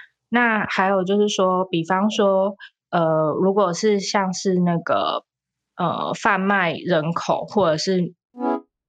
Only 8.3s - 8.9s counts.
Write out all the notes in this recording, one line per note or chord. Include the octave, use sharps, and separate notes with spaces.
B3 C#4 E4 G#4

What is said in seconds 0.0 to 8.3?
那还有就是说，比方说，呃，如果是像是那个呃贩卖人口或者是